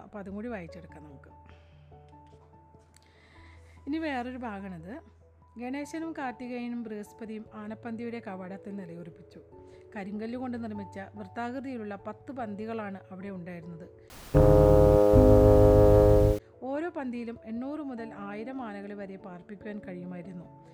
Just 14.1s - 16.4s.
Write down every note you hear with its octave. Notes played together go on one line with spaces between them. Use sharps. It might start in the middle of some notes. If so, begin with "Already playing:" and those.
D#1 G#1 G#2 D3
D1 G#1 C4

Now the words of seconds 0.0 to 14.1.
അപ്പോൾ അതും കൂടി വായിച്ചെടുക്കാം നമുക്ക്. ഇനി വേറൊരു ഭാഗമാണിത്. ഗണേശനും കാർത്തികേയനും ബൃഹസ്പതിയും ആനപ്പന്തിയുടെ കവാടത്തിൽ നിലയുറപ്പിച്ചു. കരിങ്കല്ല് കൊണ്ട് നിർമ്മിച്ച വൃത്താകൃതിയിലുള്ള പത്ത് പന്തികളാണ് അവിടെ ഉണ്ടായിരുന്നത്.